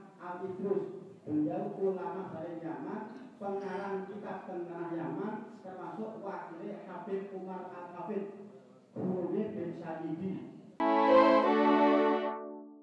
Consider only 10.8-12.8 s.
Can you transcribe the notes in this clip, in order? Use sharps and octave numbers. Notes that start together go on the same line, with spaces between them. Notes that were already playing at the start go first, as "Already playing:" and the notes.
Already playing: A3 C#4 E4
C5
A3 D4 F#4 A4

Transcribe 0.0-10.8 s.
Al-Idrus beliau ulama dari Yaman pengarang kitab tentang Yaman termasuk wakilnya Habib Umar Al-Habib gurunya bin Sayyidi